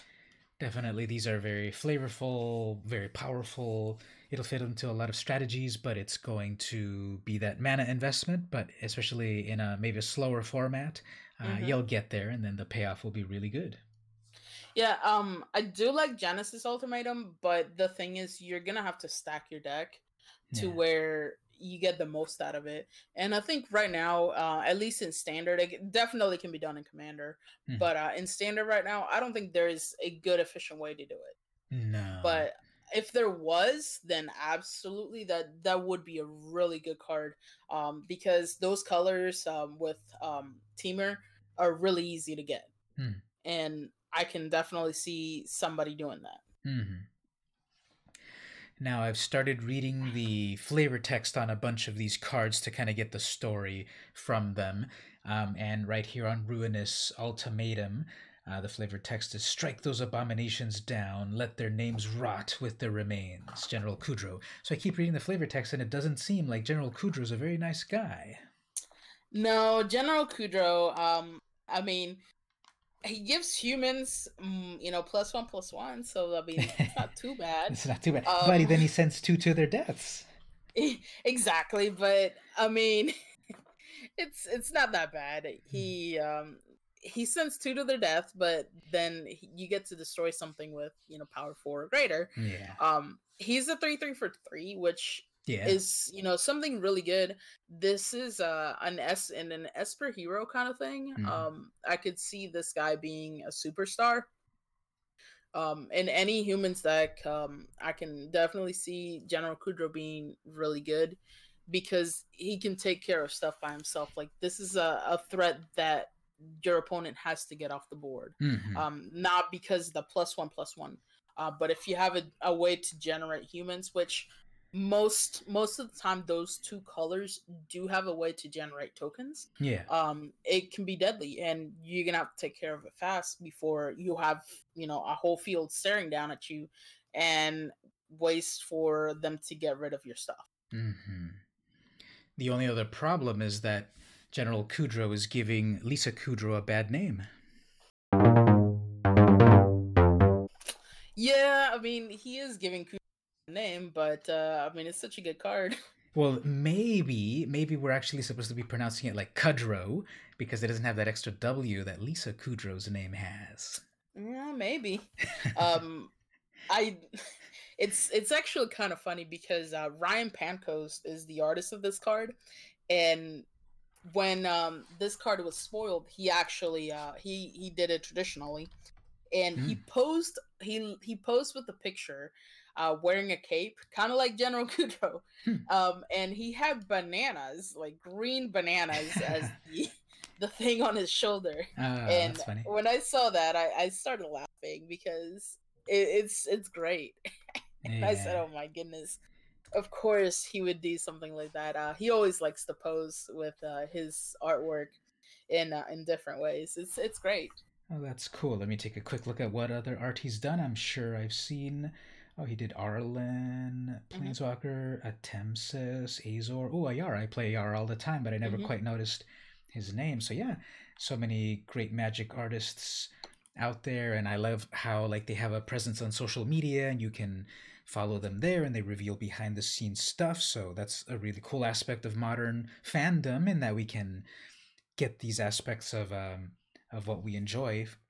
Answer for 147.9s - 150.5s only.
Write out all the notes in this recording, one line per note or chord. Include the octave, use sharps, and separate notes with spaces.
G2
G#2
A#2
A#2
G#2
G2
G#2
G2
A#2
G#2
G2
F2
G2